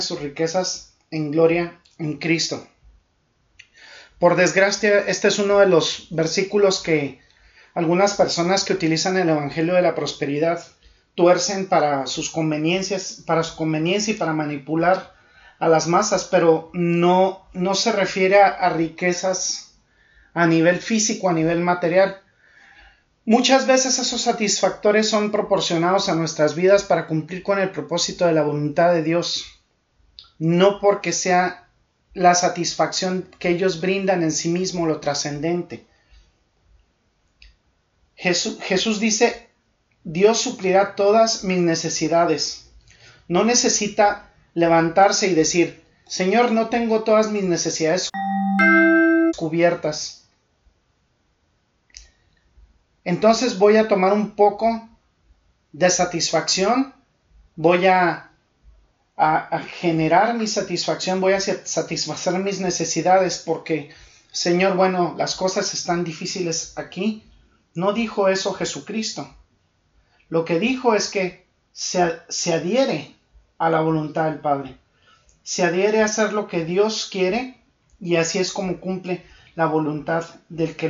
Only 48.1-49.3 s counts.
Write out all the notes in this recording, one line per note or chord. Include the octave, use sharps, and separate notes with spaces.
G3
E4 E5 E6 G6 C7